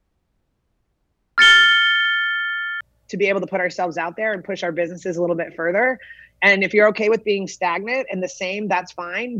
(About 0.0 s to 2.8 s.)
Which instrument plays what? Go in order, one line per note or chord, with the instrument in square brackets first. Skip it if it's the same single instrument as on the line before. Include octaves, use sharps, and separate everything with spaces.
[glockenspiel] F6 A6 C#7 G7